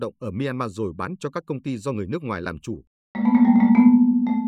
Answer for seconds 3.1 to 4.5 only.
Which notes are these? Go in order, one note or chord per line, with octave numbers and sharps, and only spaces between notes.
G#3 A#3
A3 B3
G#3 A#3
G3 A3
A3
G#3 A#3
A3 B3
A3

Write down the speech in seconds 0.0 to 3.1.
động ở Myanmar rồi bán cho các công ty do người nước ngoài làm chủ.